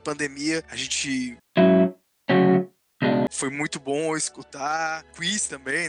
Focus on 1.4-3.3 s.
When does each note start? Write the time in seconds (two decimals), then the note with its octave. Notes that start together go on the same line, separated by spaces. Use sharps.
1.57 G#2 F#3 C#4 E4
2.30 D2 C#3 F#3 C#4 F#4
3.02 C#2 B2 G#3 D4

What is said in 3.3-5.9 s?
foi muito bom escutar. Quiz também,